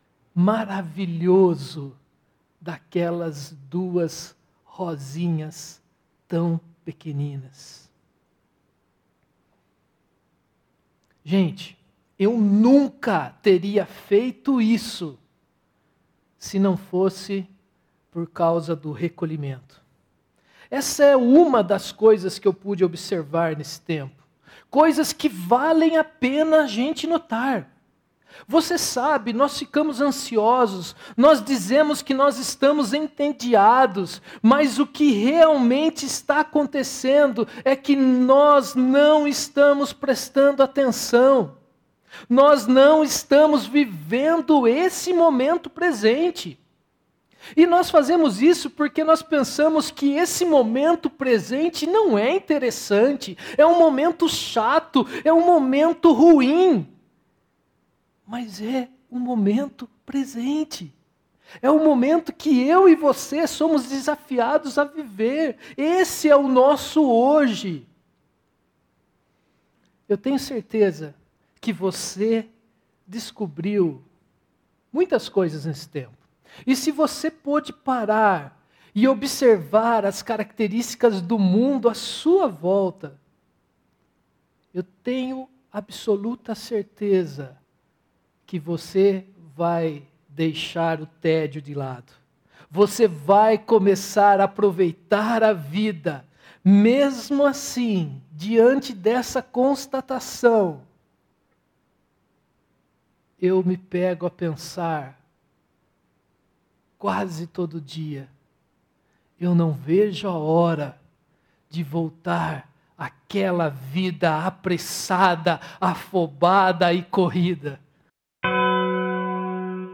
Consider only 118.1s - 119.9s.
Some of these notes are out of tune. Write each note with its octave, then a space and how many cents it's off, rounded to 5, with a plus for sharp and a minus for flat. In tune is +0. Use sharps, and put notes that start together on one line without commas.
F#3 +0 B4 +25